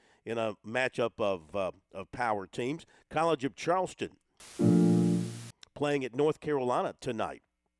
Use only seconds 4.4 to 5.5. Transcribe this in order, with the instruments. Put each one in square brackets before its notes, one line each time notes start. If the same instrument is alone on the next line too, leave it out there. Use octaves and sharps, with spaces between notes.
[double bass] A#2 [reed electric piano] F3 A3 D4 F4